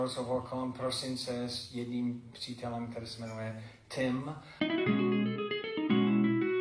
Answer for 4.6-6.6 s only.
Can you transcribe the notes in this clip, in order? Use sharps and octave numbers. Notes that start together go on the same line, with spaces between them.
D#4
E4
F#4
B2 G#3 C#4 G#4
F#4
G#4
A4
G#4
G#4
A4
D#4
B2 G#3 C#4 F#4
E4
E4
F#4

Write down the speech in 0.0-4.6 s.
rozhovor kolem prosince s jedním přítelem, který se jmenuje Tim